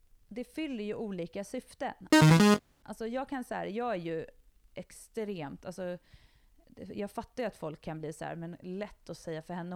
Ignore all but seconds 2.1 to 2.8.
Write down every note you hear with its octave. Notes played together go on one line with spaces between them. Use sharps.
D#4
D#3
E3
G#3